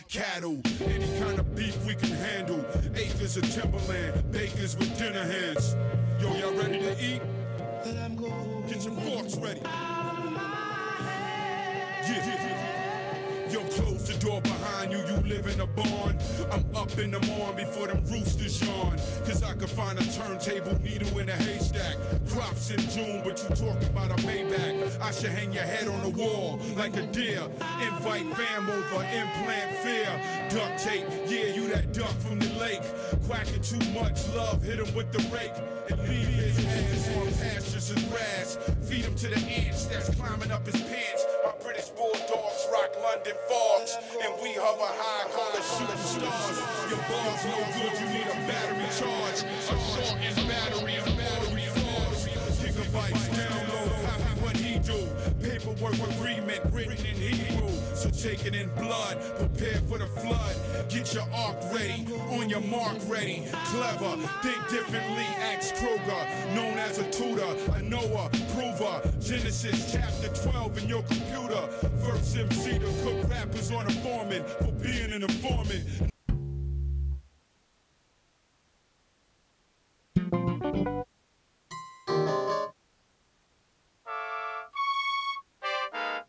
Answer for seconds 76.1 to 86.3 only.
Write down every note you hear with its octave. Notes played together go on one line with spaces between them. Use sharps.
C#2
F3 G3 A3
A#2 F3 G3 C4 C6
A#2 F#3 D4
D2 D#3 D4 F#4
G1 A#2 D3 F3 G3 D4
B4 F#5
B5 C6
D#2 A#2 D3 G4
C3 G#3 D4
G#3 D4 C#5
A4 C#5 E5 F5 D6
C#6
G4 C5 D5
G#3 A#3 D#4 A4 B4 F5